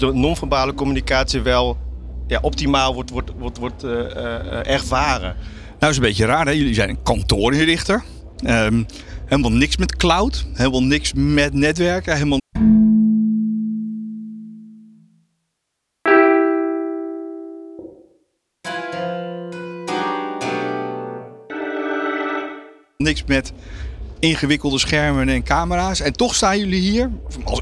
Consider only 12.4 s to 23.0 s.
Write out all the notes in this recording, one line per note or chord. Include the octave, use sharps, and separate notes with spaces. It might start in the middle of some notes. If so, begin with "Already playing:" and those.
E3 A3
E4 G4
E4 F4 B4 G#5 B5
F3
B4
F#3 G#3 D4 D#4 F#4 G4
B2 F#3 A3 D4 G4
D4 D#4 G4 A4 E5 F#5